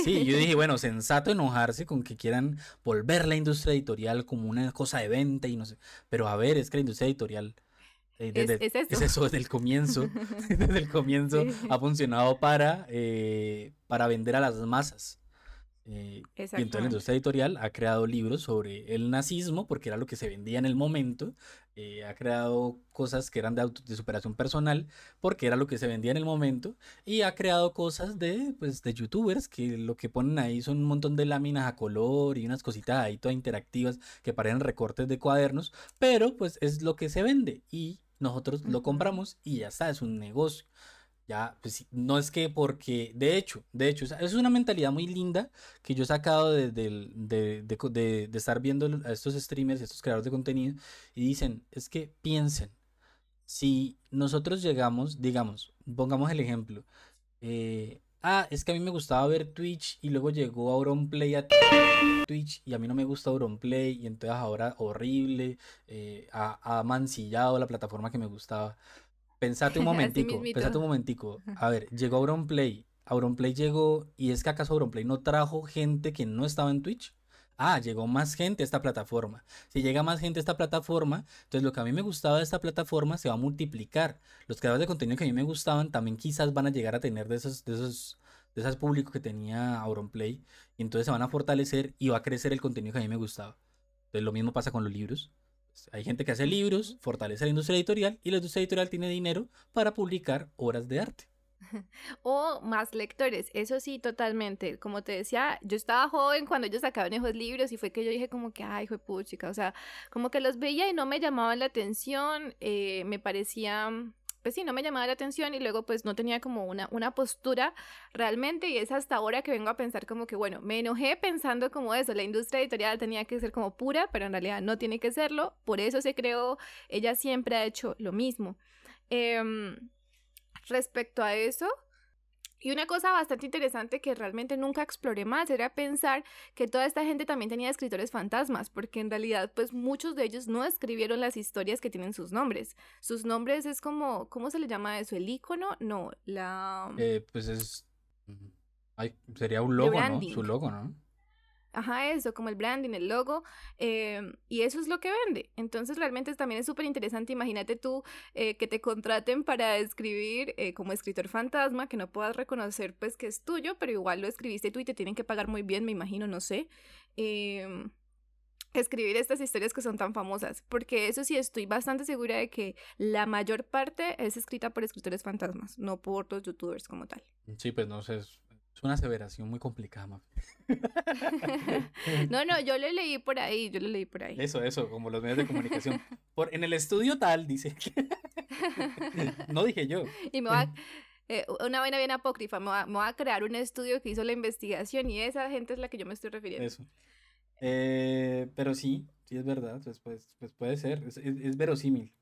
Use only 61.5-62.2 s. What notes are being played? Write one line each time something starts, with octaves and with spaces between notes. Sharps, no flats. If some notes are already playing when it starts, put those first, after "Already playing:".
D5
A#4
D4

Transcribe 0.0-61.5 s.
sí. yo dije, bueno, sensato enojarse con que quieran volver la industria editorial como una cosa de venta y no sé. Pero a ver, es que la industria editorial eh, Es- eso. desde el comienzo, desde el comienzo ha funcionado para, eh, para vender a las masas. Eh, y entonces la industria editorial ha creado libros sobre el nazismo, porque era lo que se vendía en el momento. eh, ha creado cosas que eran de, auto- de superación personal, porque era lo que se vendía en el momento. Y ha creado cosas de, pues, de youtubers, que lo que ponen ahí son un montón de láminas a color y unas cositas ahí todas interactivas que parecen recortes de cuadernos. Pero pues es lo que se vende y nosotros lo Ujú. compramos y ya está, es un negocio. Ya, pues no es que porque, de hecho, de hecho, es una mentalidad muy linda que yo he sacado de, de, de, de, estar viendo a estos streamers, a estos creadores de contenido, y dicen, es que piensen, si nosotros llegamos, digamos, pongamos el ejemplo, eh, ah, es que a mí me gustaba ver Twitch y luego llegó Auronplay a